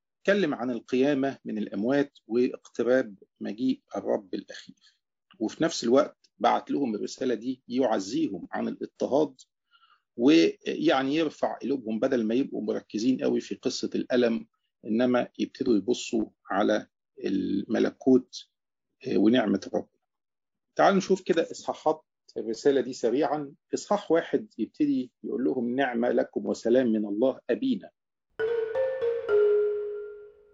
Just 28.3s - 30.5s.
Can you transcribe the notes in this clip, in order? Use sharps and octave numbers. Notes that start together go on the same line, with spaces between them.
A4
A#4
C5
A#4
G#4